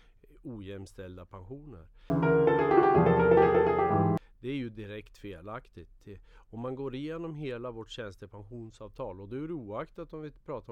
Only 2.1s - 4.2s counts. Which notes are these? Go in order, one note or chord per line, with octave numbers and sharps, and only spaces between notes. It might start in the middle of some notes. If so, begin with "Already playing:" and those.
Already playing: D2 C#3 E3
A#4
A4
G#4
G4
F#4
G4
E2 C3 F3 G#4
A4
A#4
A4
G4
G#4
A4
G#4
G4
G#2 E3